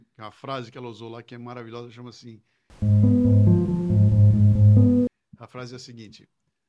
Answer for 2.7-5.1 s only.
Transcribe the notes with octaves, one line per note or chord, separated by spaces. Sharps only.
G#2
B3
G#2
F3
F3
G#2
G#2
G#2
G#2
B3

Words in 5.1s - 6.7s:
a frase é a seguinte: